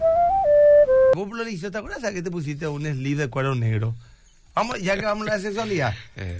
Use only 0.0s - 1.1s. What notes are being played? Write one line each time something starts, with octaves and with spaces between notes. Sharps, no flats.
E5
F5
G5
D5
C5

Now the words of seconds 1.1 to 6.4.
Vos, Floricio, ¿te acuerdas que te pusiste un slip de cuero negro? Vamos, ya que vamos a la sexualidad. Eh.